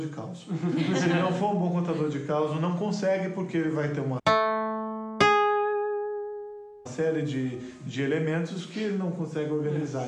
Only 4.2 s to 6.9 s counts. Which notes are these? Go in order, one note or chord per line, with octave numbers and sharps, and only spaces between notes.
A3
G#4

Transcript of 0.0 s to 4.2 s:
de caos. Se não for um bom contador de caos, não consegue porque ele vai ter uma